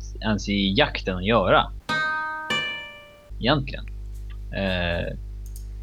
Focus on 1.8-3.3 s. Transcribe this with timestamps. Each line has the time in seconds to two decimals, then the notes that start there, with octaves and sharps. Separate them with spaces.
1.89 D#4
2.50 D5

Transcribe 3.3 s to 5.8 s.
Egentligen. Uh,